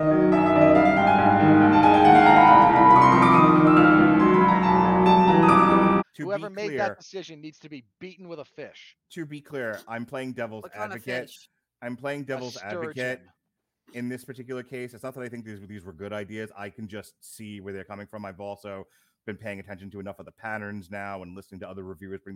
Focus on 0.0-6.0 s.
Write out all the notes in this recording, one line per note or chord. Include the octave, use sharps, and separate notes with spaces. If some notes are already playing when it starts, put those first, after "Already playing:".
Already playing: D#3 D#5
F#3
F#2 E5
E5
D#3 D5
D#5
G3 F5
F5
G#2 G5
G#5
G#2
D#3
D#2
A5
G#3 G#5
G5
D#2 F#5
F5
D#2 A#5
B5
C2 B5
B5
C2
B5
C3 B5
C#6
C6
F3 C#6
D6
D#3 D#6
D#3
E6
C#2 F6
C#2
F#3 C6
B5
F#3
A#5
E1 A5
F#3
G3 A5
E3 A#5
D#6
F2 D6
G3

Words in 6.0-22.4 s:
to Whoever made clear, that decision needs to be beaten with a fish. to be clear, I'm playing devil's What kind of advocate. fish? I'm playing devil's advocate in this particular case. It's not that I think these these were good ideas. I can just see where they're coming from. I've also been paying attention to enough of the patterns now and listening to other reviewers bring